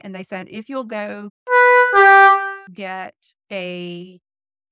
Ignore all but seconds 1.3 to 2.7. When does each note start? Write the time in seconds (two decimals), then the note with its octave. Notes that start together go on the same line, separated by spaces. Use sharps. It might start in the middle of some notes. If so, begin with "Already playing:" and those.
1.50 B4
1.95 G4